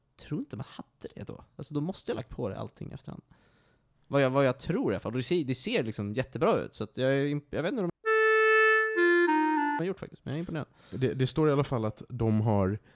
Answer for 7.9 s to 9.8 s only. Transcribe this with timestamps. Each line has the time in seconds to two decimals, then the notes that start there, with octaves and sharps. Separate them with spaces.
8.06 A4
8.97 F4
9.27 D#4
9.57 D4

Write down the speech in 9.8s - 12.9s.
har gjort faktiskt, men jag är imponerad. Det, det står i alla fall att de har